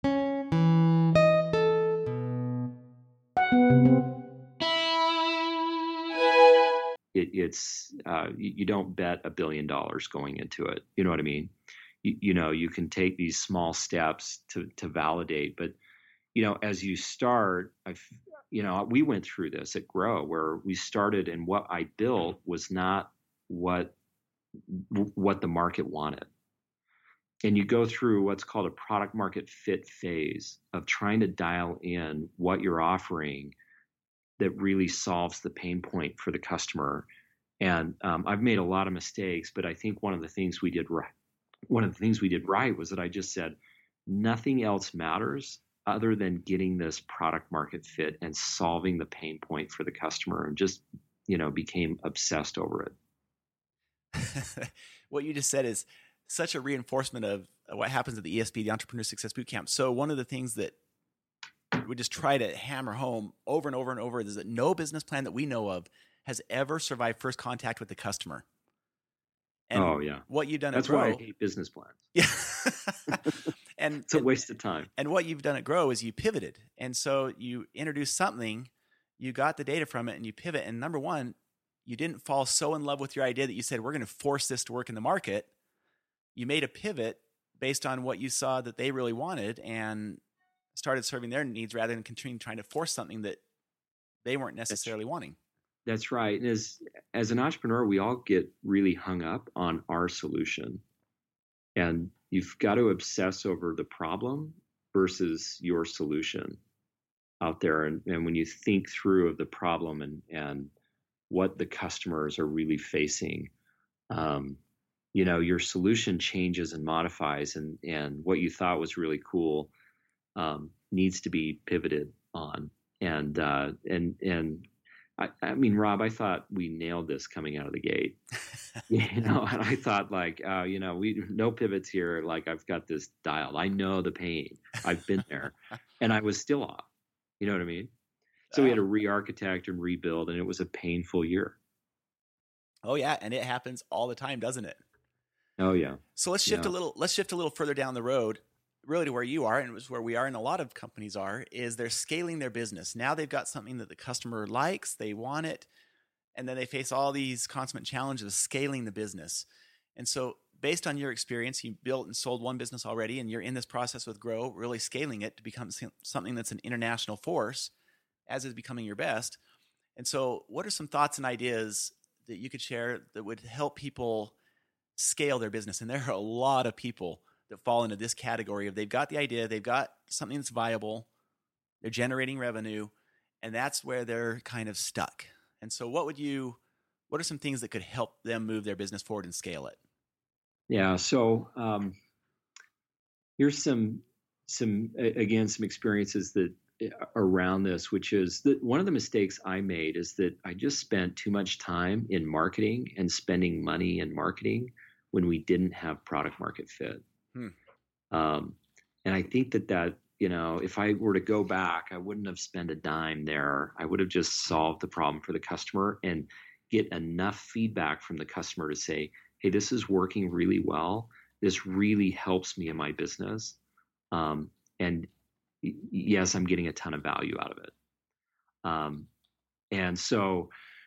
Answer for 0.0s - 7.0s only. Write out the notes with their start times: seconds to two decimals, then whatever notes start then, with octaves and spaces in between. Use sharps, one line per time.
0.04 C#4
0.52 E3
1.15 D#5
1.53 A4
2.06 B2
3.37 F#5
3.52 B3
3.70 C3
3.85 C4
4.62 E4
6.12 B4 G#5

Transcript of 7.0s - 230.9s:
it, it's uh, you, don't bet a billion dollars going into it. You know what I mean? You, you know, you can take these small steps to to validate, but you know, as you start, I've you know, we went through this at Grow where we started and what I built was not what what the market wanted. And you go through what's called a product market fit phase of trying to dial in what you're offering that really solves the pain point for the customer. And um, I've made a lot of mistakes, but I think one of the things we did right, one of the things we did right was that I just said, nothing else matters other than getting this product market fit and solving the pain point for the customer and just you know became obsessed over it what you just said is such a reinforcement of what happens at the esp the entrepreneur success bootcamp so one of the things that we just try to hammer home over and over and over is that no business plan that we know of has ever survived first contact with the customer and oh yeah what you've done that's Grow, why i hate business plans yeah and it's a waste of time. And what you've done at Grow is you pivoted, and so you introduced something, you got the data from it, and you pivot. And number one, you didn't fall so in love with your idea that you said we're going to force this to work in the market. You made a pivot based on what you saw that they really wanted, and started serving their needs rather than continuing trying to force something that they weren't necessarily that's, wanting. That's right. And as as an entrepreneur, we all get really hung up on our solution. And you've got to obsess over the problem versus your solution out there. And, and when you think through of the problem and, and what the customers are really facing, um, you know, your solution changes and modifies and, and what you thought was really cool um, needs to be pivoted on. And, uh, and, and I, I, mean, Rob, I thought we nailed this coming out of the gate. you know, and I thought like, uh, you know, we no pivots here. Like I've got this dialed. I know the pain. I've been there, and I was still off. You know what I mean? So we had to re-architect and rebuild, and it was a painful year. Oh yeah, and it happens all the time, doesn't it? Oh yeah. So let's shift yeah. a little. Let's shift a little further down the road really to where you are and it was where we are and a lot of companies are is they're scaling their business now they've got something that the customer likes they want it and then they face all these consummate challenges of scaling the business and so based on your experience you built and sold one business already and you're in this process with grow really scaling it to become something that's an international force as is becoming your best and so what are some thoughts and ideas that you could share that would help people scale their business and there are a lot of people that fall into this category of they've got the idea, they've got something that's viable, they're generating revenue, and that's where they're kind of stuck. And so, what would you, what are some things that could help them move their business forward and scale it? Yeah. So um, here's some, some again, some experiences that uh, around this, which is that one of the mistakes I made is that I just spent too much time in marketing and spending money in marketing when we didn't have product market fit. Hmm. Um, and I think that that you know, if I were to go back, I wouldn't have spent a dime there. I would have just solved the problem for the customer and get enough feedback from the customer to say, "Hey, this is working really well. This really helps me in my business." Um, and yes, I'm getting a ton of value out of it. Um, and so,